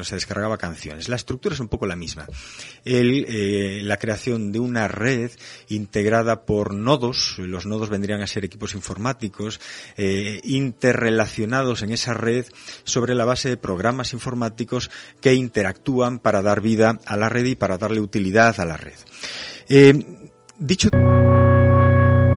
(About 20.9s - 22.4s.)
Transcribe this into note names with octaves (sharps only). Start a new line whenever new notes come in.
F#2 B2 C#5